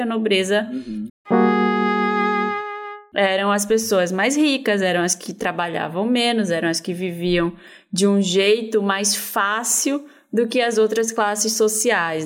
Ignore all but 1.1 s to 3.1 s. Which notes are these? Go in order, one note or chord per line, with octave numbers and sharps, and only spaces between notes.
G3 A#3 F#4 G#4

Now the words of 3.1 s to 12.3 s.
eram as pessoas mais ricas, eram as que trabalhavam menos, eram as que viviam de um jeito mais fácil do que as outras classes sociais,